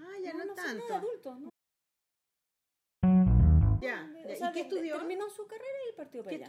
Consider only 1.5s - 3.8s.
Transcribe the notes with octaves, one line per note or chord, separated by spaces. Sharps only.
F#3
A#1
D#2
G#1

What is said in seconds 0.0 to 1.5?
Ah, ya no sé, tanto. de adulto, ¿no?